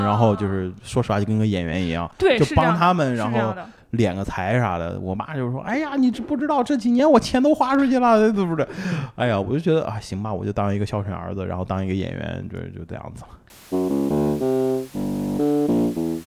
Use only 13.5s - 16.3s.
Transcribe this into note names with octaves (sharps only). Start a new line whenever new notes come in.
F#2
C#2
D2
C3
G1
D3
A#1
E2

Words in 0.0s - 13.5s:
然后就是说实话就跟个演员一样，对，就帮他们，然后敛个财啥的，我妈就说：“哎呀，你这不知道这几年我钱都花出去了，对不对？”哎呀，我就觉得啊，行吧，我就当一个孝顺儿子，然后当一个演员，就就这样子了。